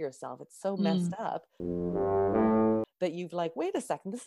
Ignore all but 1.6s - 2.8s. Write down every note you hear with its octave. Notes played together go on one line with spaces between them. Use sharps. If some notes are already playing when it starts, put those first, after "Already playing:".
Already playing: F2
G2
A2